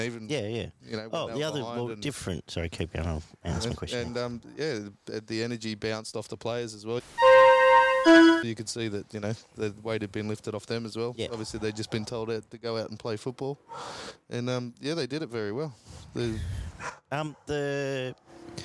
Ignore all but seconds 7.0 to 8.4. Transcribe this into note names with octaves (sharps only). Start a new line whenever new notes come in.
C5 A#5
E4 F#6 G#6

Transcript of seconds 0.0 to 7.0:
Even. Yeah, yeah. you know. Oh, the other well, and- different. Sorry, keep going. I'll answer my question. and um, yeah, the- the energy bounced off the players as well.